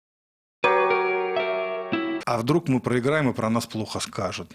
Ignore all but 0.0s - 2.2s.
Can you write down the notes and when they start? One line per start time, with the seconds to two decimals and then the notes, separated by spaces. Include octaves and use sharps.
0.64 F#3 G4 B4 C#5
0.90 A#4
1.36 A#4 E5
1.93 E4